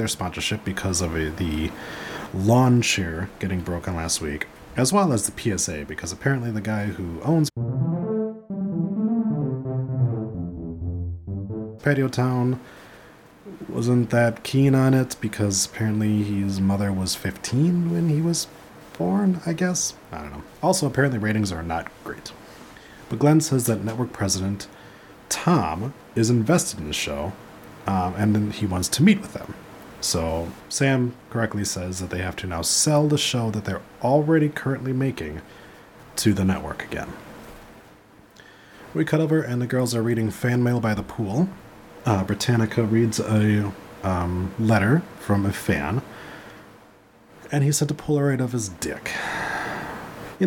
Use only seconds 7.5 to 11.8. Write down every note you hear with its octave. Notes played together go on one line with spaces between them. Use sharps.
A#2
C3
E3
F3
A3
G3
G3
E3
G3
A3
A#3
A3
D3
C3
C3
C3
A#2
A2
F2
E2
F2
G2
A2